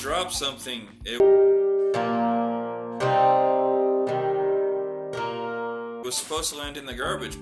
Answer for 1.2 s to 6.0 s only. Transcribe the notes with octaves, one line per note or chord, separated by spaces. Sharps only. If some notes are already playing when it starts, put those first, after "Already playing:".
Already playing: G3 D#4 G4 A#4
A#2 F3 A#3
C3 G3 C4 D#4
C3 D#3 G3
A#2 A#3 G4 A#4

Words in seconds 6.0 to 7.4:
was supposed to land in the garbage,